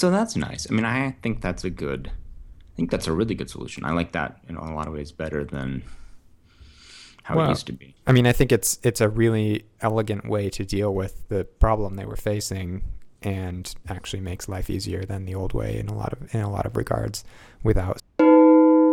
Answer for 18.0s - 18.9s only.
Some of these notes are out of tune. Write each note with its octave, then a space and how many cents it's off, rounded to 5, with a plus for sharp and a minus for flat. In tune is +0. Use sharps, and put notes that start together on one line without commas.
D#4 +20 B4 +25